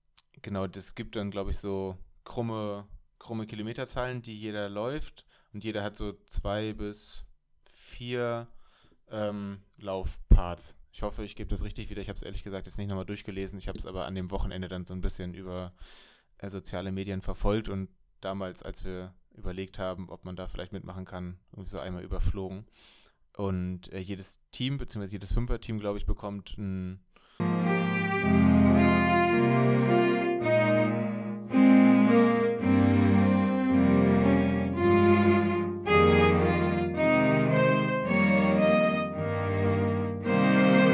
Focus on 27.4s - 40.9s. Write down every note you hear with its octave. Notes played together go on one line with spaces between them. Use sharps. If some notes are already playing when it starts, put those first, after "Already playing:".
Already playing: G#2 F3 A#3
G4
F2 C3 F3 G#3
F4
C3 G3 A#3
F4
A#2 G#3 D#4
A#2 G#3 C4
A#3
G2 G3 A#3 C4
C4
F2 C3 G3 A#3
C#4
G2 F3 G#3 F4
F2 D#3 G3 A#3 G#4
F4
C3 D#3 G#3 D#4
C5
F2 D#3 G3 A#3 C#5
D#5
G2 D#3 A#3
C3 D#3 G3 A#3 C5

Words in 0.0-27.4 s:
genau, das gibt dann, glaube ich, so krumme, krumme Kilometerzahlen, die jeder läuft. Und jeder hat so zwei bis vier ähm, Laufparts ich hoffe, ich gebe das richtig wieder. Ich habe es ehrlich gesagt jetzt nicht nochmal durchgelesen. Ich habe es aber an dem Wochenende dann so ein bisschen über äh, soziale Medien verfolgt und damals, als wir überlegt haben, ob man da vielleicht mitmachen kann, irgendwie so einmal überflogen. Und äh, jedes Team, beziehungsweise jedes Fünfer-Team, glaube ich, bekommt ein,